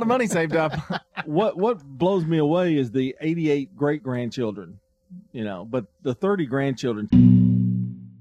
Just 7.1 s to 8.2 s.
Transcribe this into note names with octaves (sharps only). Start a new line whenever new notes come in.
A#2 F#3 B3